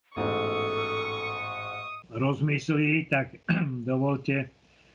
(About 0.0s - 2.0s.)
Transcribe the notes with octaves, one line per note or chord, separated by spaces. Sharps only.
A1 G#2 B2 A4 C#6 D#6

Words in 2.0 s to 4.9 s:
rozmyslí, tak dovolte,